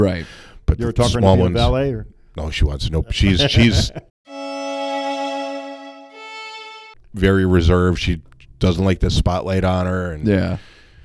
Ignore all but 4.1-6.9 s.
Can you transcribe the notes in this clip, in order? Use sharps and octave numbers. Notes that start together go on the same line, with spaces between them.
C#4 E5
A4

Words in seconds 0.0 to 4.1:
Right. But you're talking talk small being a ones, valet? Or? no, she wants to. Nope, she's she's